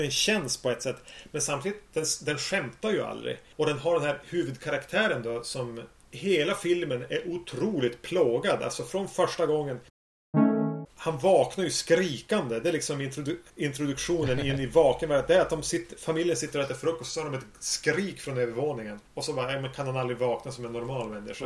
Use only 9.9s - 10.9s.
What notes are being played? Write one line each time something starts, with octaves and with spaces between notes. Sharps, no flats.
D#3 A3 C#4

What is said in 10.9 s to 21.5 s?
Han vaknar ju skrikande. Det är liksom introdu introduktionen in i vakenvärlden. Det är att de sitter, familjen sitter och äter frukost och så har de ett skrik från övervåningen. Och så bara, "Nej, men kan han aldrig vakna som en normal människa?